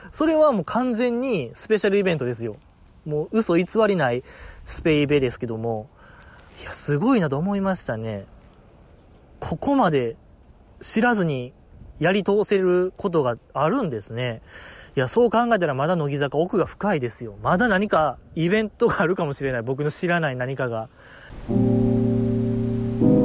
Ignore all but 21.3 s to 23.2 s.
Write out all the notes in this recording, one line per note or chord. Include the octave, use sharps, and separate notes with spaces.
A#2 G3 C4
C3 D#3 G#3 B3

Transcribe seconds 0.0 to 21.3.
それはもう完全にスペシャルイベントですよ。もう嘘偽りないスペイベですけども、いや、すごいなと思いましたね。ここまで知らずにやり通せることがあるんですね。いや、そう考えたらまだ乃木坂奥が深いですよ。まだ何かイベントがあるかもしれない。僕の知らない何かが。